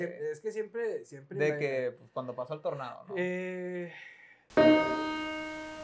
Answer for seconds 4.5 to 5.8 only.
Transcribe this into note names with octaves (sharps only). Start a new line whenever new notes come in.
D#4